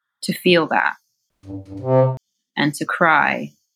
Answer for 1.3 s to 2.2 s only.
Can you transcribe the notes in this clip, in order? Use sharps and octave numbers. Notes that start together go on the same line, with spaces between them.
G2
G2
C3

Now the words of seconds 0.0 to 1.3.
to feel that